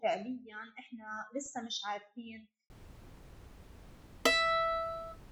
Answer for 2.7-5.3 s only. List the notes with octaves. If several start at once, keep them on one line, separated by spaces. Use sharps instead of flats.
E5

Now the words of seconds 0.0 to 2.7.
فعليا إحنا لسه مش عارفين